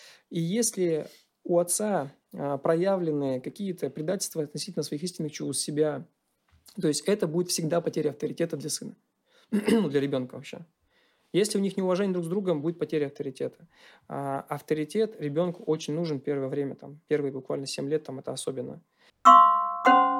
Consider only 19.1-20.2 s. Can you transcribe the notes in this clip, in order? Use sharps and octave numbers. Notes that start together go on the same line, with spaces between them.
F5 C6 C#6 D#6 E6
C#4 C5 F#5 C6 D#6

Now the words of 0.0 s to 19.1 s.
И если у отца э, проявлены какие-то предательства относительно своих истинных чувств, себя, то есть это будет всегда потеря авторитета для сына, ну, для ребенка вообще. Если у них неуважение друг с другом, будет потеря авторитета. А авторитет ребенку очень нужен первое время, там, первые буквально 7 лет, там, это особенно.